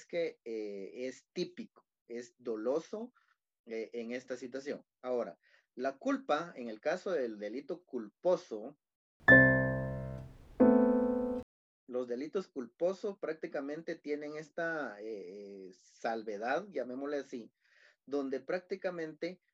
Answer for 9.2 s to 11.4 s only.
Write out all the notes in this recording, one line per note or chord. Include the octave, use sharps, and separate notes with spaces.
C2 C5 A6
A3 B3 C4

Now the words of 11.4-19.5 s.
los delitos culposos prácticamente tienen esta eh, salvedad, llamémosle así, donde prácticamente